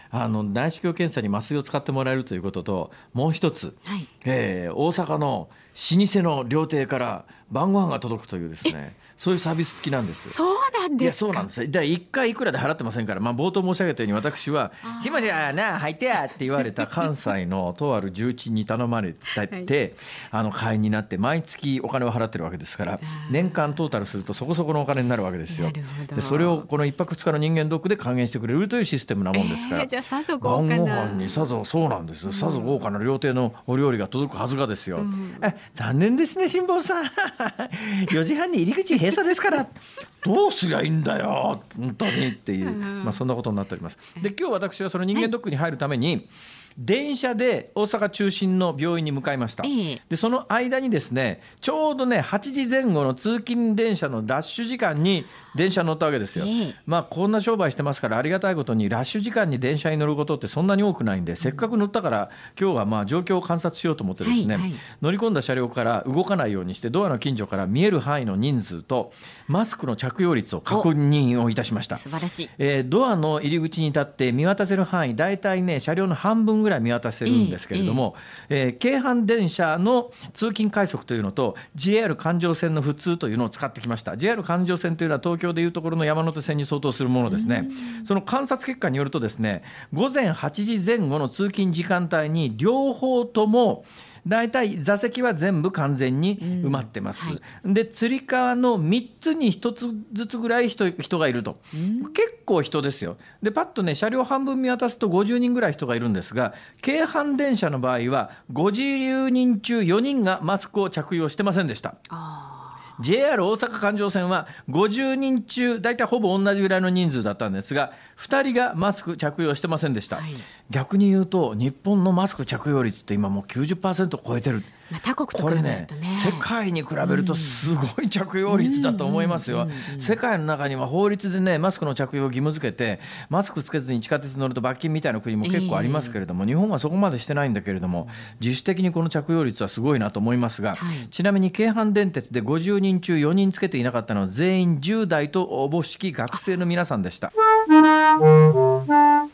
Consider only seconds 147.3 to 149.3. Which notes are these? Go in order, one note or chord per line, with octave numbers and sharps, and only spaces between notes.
A4
D#4
D#4
D#3
C3
D4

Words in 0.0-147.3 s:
うん、あの内視鏡検査に麻酔を使ってもらえるということともう一つ、はい、えー、大阪の老舗の料亭から晩ご飯が届くというですねそういうサービス付きなんです。そうなんですそうなんです。で1回いくらで払ってませんから、まあ、冒頭申し上げたように私は「しまじゃな入ってや」って言われた関西のとある重鎮に頼まれて、はい、あの会員になって毎月お金を払ってるわけですから年間トータルするとそこそこのお金になるわけですよ。でそれをこの1泊2日の人間ドックで還元してくれるというシステムなもんですから、えー、じゃあさぞ豪華な。晩ご飯にさぞそうなんですさぞ豪華な料亭のお料理が届くはずがですよ、うん、残念ですね辛坊さん。4時半に入り口閉鎖ですから。どうすりゃいいんだよ本当にっていう、まあ、そんなことになっております。で今日私はその人間ドックに入るために、はい電車で大阪中心の病院に向かいました、でその間にですねちょうどね8時前後の通勤電車のラッシュ時間に電車乗ったわけですよ、まあこんな商売してますからありがたいことにラッシュ時間に電車に乗ることってそんなに多くないんで、せっかく乗ったから今日はまあ状況を観察しようと思ってですね、はいはい、乗り込んだ車両から動かないようにしてドアの近所から見える範囲の人数とマスクの着用率を確認をいたしました。素晴らしい、えー、ドアの入り口に立って見渡せる範囲大体ね車両の半分ぐらい見渡せるんですけれども、えー、京阪電車の通勤快速というのと JR 環状線の普通というのを使ってきました。JR 環状線というのは東京でいうところの山手線に相当するものですね。その観察結果によるとですね午前8時前後の通勤時間帯に両方とも 大体座席は全部完全に埋まってます。うんはい、でつり革の3つに1つずつぐらい人人がいると、うん、結構人ですよ。でパッとね車両半分見渡すと50人ぐらい人がいるんですが京阪電車の場合は50人中4人がマスクを着用してませんでした。あ JR 大阪環状線は50人中大体ほぼ同じぐらいの人数だったんですが2人がマスク着用してませんでした、はい、逆に言うと日本のマスク着用率って今もう90%を超えてる。まあ、他国とこれね世界に比べるとすごい着用率だと思いますよ。世界の中には法律でねマスクの着用を義務付けてマスクつけずに地下鉄乗ると罰金みたいな国も結構ありますけれども、日本はそこまでしてないんだけれども 自主的にこの着用率はすごいなと思いますが、はい、ちなみに京阪電鉄で50人中4人つけていなかったのは全員10代とおぼしき学生の皆さんでした。